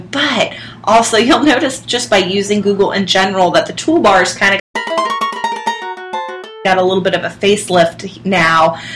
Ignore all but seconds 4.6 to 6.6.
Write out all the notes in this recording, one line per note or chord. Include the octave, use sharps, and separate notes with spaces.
A#4 B5
E4 B5
C6
A#4 C#6
A#4 C#6
B5
A#4
A#5
A#4 A5
A4 A#5
F#4
F#4
C5 A5
F#4
A4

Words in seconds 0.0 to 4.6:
But also, you'll notice just by using Google in general that the toolbars kind of